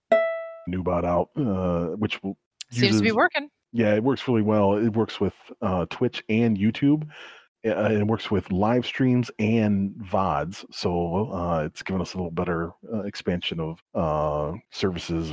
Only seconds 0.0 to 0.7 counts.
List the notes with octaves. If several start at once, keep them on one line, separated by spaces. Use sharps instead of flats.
E5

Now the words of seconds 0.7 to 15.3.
new bot out, uh, which will Seems to be working. Yeah, it works really well. It works with uh, Twitch and YouTube. Uh, it works with live streams and VODs. So uh, it's given us a little better uh, expansion of uh, services